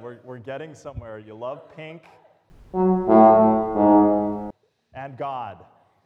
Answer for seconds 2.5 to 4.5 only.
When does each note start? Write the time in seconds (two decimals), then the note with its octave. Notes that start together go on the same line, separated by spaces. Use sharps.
2.74 F#3
3.08 A2
3.75 G#2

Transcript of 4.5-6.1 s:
and God.